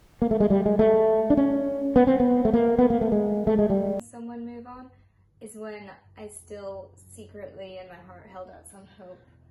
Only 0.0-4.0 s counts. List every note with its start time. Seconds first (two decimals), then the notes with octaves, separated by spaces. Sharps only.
0.22 A#3
0.31 A3
0.40 G#3
0.50 G3
0.66 G#3
0.79 A3
1.30 D4
1.37 C#4
1.96 B3
2.07 C4
2.20 B3
2.45 A3
2.53 A#3
2.79 B3
2.90 A#3
3.01 A3
3.12 G#3
3.47 A3
3.59 G#3
3.70 G3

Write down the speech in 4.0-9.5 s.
someone move on is when I still secretly in my heart held out some hope.